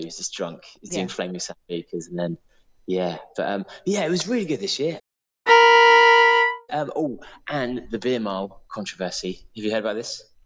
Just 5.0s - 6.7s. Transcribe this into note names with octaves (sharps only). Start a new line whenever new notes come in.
A#4 B5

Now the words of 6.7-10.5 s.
Um, oh, and the beer mile controversy. Have you heard about this?